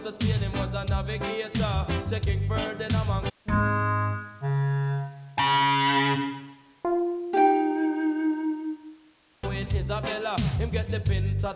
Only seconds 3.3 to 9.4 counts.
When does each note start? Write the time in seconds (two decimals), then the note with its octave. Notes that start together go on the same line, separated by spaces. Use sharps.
3.48 G#2 G#3 C4
4.43 C#3
5.39 C#3
6.85 F4
7.33 D#4 G4 G5